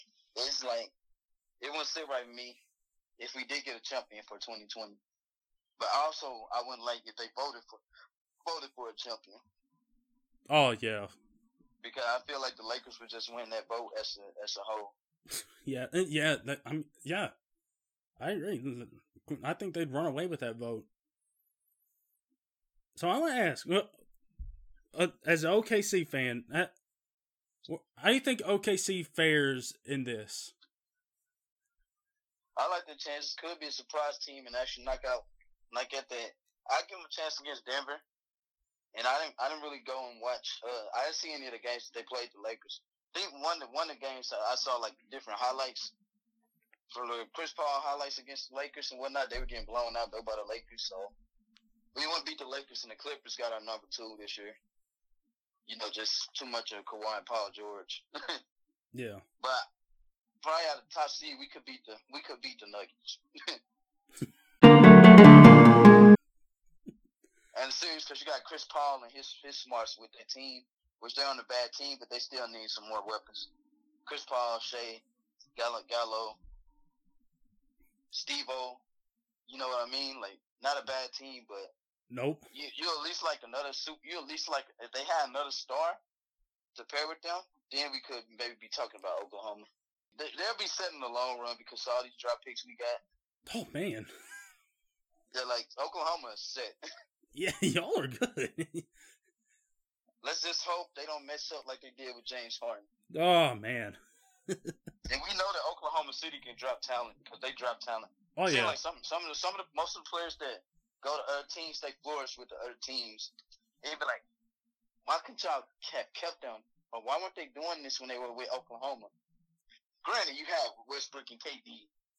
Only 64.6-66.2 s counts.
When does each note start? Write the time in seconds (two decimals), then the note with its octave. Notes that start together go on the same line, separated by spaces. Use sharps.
64.63 D3 A#3
64.83 F#3 A3
65.04 F#3 A3
65.18 G#3
65.24 D3 A3
65.44 A#2 A#3
65.65 A#2
65.85 G#3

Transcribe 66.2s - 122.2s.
and serious because you got Chris Paul and his his smarts with that team, which they're on a bad team, but they still need some more weapons. Chris Paul, Shai, Gallo, Gallo, Steve-O, you know what I mean? Like not a bad team, but nope. You you at least like another soup. You at least like if they had another star to pair with them, then we could maybe be talking about Oklahoma. They, will be set in the long run because all these drop picks we got. Oh man. They're like Oklahoma is set. Yeah, y'all are good. Let's just hope they don't mess up like they did with James Harden. Oh man. and we know that Oklahoma City can drop talent because they drop talent. Oh yeah. Like some some of the some of the most of the players that go to other teams, they flourish with the other teams. They'd be like, why couldn't y'all kept kept them? Or why weren't they doing this when they were with Oklahoma? Granted, you have Westbrook and KD.